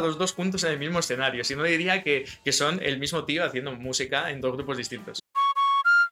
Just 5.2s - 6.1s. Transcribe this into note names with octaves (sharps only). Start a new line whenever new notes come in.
C#6
C#6
F6